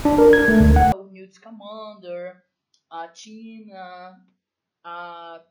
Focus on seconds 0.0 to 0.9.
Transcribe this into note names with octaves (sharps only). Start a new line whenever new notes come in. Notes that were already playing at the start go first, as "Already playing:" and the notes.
D4
A#4
G#6
A3
D2
F#5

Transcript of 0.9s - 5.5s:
o Newt Scamander, a Tina, a